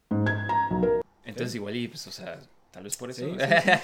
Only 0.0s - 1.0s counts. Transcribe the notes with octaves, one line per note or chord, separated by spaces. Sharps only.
G#2
G#6
A#5
B1
A#4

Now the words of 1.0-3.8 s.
entonces Sí. igual y, pues, o sea, tal vez por eso. Sí,